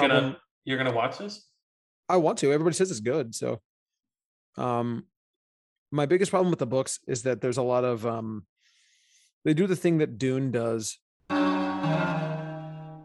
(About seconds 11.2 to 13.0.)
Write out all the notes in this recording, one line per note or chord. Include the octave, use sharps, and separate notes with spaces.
F#2 F#3
D#3
F2 F3
D#3